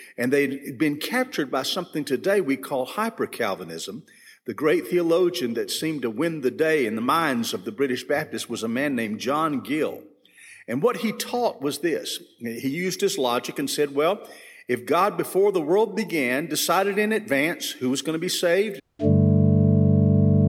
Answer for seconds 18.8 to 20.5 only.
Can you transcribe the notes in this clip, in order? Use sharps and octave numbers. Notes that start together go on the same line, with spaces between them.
G2 D3 G3 A3